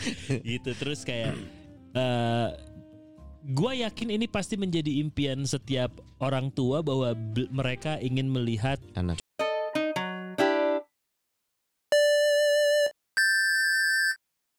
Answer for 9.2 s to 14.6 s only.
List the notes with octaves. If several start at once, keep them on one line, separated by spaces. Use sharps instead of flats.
A4 D#5
D#4
F#3
D4 E4 G4
D5
G6 A6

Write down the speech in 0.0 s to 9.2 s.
gitu terus kayak eh gue yakin ini pasti menjadi impian setiap orang tua bahwa mereka ingin melihat Anaknya.